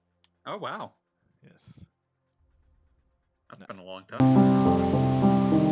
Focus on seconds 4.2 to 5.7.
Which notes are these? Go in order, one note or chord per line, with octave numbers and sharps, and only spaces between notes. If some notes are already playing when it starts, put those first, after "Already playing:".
Already playing: C3 C4
G3
F2
C3
G3
D#3